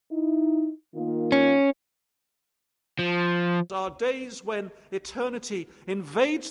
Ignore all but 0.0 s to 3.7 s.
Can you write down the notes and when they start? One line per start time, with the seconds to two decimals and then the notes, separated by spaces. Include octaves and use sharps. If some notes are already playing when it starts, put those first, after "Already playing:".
0.11 D#4 E4
0.95 D#3 A#3 F4
1.32 C#4
2.99 F3